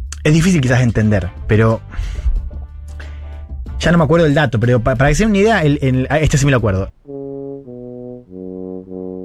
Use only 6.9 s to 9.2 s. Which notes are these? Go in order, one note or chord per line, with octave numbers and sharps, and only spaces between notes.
C#3
B2
F#2
F#2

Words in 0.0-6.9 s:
es difícil quizás de entender, pero ya no me acuerdo el dato, pero pa- para que se den una idea, el- el- este sí me lo acuerdo.